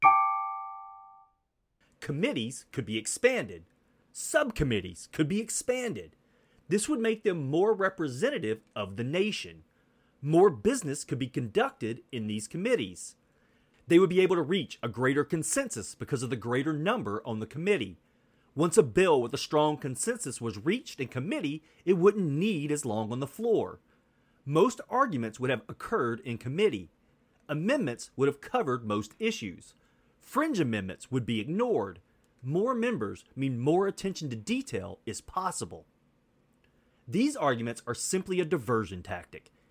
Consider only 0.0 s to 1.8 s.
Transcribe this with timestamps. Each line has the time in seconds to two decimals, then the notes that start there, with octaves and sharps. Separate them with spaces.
0.02 G5 A5 D6 C#7 D7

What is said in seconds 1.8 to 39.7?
committees could be expanded, subcommittees could be expanded. This would make them more representative of the nation. More business could be conducted in these committees they would be able to reach a greater consensus because of the greater number on the committee. Once a bill with a strong consensus was reached in committee, it wouldn't need as long on the floor. Most arguments would have occurred in committee. Amendments would have covered most issues. Fringe amendments would be ignored. More members mean more attention to detail is possible. These arguments are simply a diversion tactic.